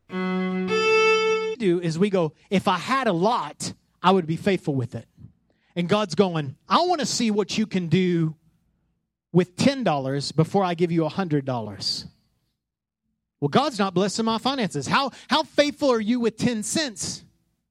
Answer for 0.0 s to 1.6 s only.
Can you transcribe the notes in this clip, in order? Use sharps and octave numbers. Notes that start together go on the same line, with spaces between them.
F#3
A4